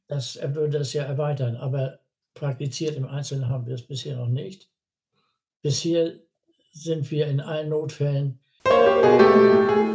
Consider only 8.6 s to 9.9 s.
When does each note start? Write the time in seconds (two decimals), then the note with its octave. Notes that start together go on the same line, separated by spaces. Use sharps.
8.66 C5
8.70 A#3 C#5
8.86 A#3 G4
9.03 B2 G#4
9.19 A3 G4
9.36 A3
9.52 A2
9.69 G#4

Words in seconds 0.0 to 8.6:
Das er würde das ja erweitern, aber praktiziert im Einzelnen haben wir es bisher noch nicht. Bisher sind wir in allen Notfällen